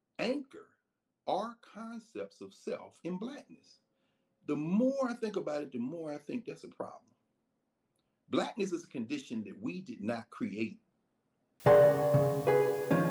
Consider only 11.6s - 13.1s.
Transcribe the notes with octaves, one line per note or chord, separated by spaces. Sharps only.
C#3 G#4 A#4 D5 F#5 C6
C#3
G#4 B4
D#3 F3 C#4